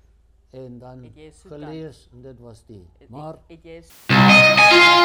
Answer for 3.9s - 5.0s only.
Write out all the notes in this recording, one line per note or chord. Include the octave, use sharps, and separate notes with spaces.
C2
D#5
G#5
F4